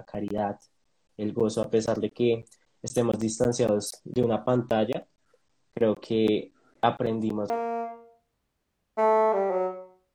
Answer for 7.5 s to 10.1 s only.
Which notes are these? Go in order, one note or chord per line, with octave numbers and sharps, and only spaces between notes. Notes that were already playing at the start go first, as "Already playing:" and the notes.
Already playing: A#3
A3
G3
F#3